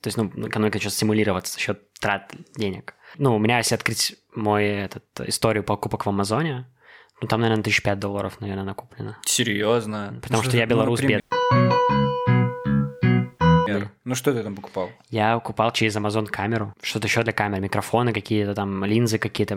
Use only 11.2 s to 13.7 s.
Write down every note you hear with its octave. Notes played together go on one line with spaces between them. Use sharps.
B4
B2 F#3 C#5
B4
C#2 B4
B2 F#3
C#2
B2 F#3
E2 B4